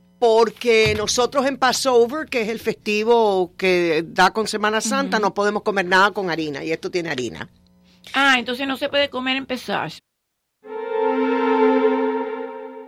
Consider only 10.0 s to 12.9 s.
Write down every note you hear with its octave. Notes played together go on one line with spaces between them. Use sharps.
C4 A4 A#4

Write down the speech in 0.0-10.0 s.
Porque nosotros en Passover, que es el festivo que da con Semana Santa, no podemos comer nada con harina y esto tiene harina. Ah, entonces no se puede comer en Pesach.